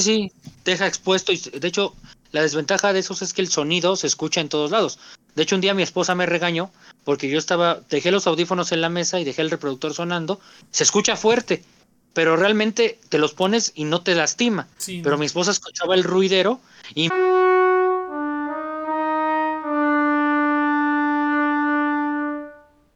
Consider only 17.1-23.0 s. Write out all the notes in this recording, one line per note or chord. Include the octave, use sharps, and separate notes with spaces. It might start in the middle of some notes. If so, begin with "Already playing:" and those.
Already playing: F#4
D4
D#4
D#4
D4